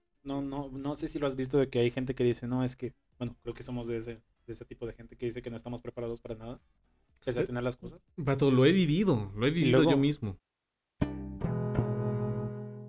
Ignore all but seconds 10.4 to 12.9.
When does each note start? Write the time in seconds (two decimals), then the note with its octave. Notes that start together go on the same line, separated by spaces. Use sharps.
11.01 C2 G3 D4
11.41 D1 B2 E3 G#3
11.74 A1 A2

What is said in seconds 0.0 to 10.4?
No, no, no sé si lo has visto de que hay gente que dice, no, es que, bueno, creo que somos de ese, de ese tipo de gente que dice que no estamos preparados para nada, pese a tener las cosas. Pato, lo he vivido, lo he vivido luego- yo mismo.